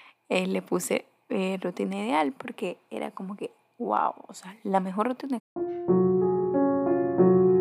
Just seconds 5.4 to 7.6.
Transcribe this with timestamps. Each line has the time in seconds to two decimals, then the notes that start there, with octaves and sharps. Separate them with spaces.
5.56 F4
5.88 F#3
6.21 G#4
6.54 C#4
6.86 F4
7.18 F#3